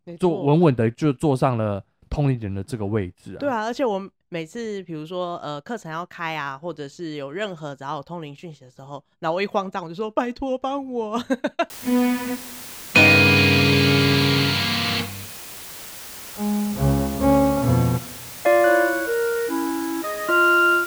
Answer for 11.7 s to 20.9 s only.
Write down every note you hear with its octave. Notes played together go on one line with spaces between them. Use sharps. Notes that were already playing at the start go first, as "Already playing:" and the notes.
B3
G2 C#3 E3 A#3 B3 D#4 D#7
G#3
C#2 C#3
D2 C#4
F2 B2
F4 D5 F5
E4 C#5 F#6
A#4
C#4 E4
G#4 D#5
F4 D#5 F6